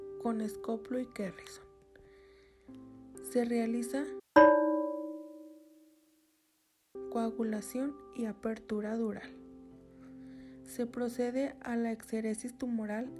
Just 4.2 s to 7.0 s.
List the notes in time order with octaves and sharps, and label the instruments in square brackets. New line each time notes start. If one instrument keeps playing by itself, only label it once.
[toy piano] D#4 E4 C#5 D5 B5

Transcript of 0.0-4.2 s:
con escoplo y Kerrison. Se realiza